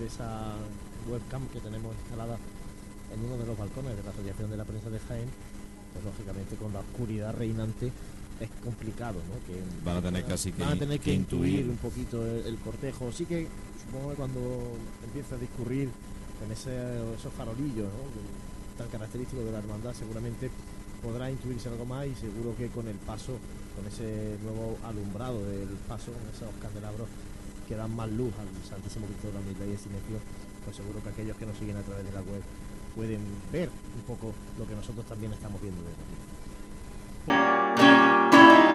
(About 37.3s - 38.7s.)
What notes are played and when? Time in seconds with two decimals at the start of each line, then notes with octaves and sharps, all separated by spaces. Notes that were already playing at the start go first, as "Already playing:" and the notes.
Already playing: A#2 G3 A#3 C#4 F#4
37.77 A#2 G3 A#3 C#4
38.32 A#2 G3 A#3 C#4 E4
38.50 D#4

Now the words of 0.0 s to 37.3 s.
de esa webcam que tenemos instalada en uno de los balcones de la Asociación de la Prensa de Jaén, pues lógicamente con la oscuridad reinante es complicado, ¿no? Que van a tener casi que, van a tener que, intuir, un poquito el, cortejo. Sí que supongo que cuando empieza a discurrir en esos farolillos tan característicos de la hermandad seguramente podrá intuirse algo más y seguro que con el paso, con ese nuevo alumbrado del paso, esos candelabros que dan más luz al Santísimo Cristo de la Humildad y el Silencio, pues seguro que aquellos que nos siguen a través de la web pueden ver un poco lo que nosotros también estamos viendo desde aquí.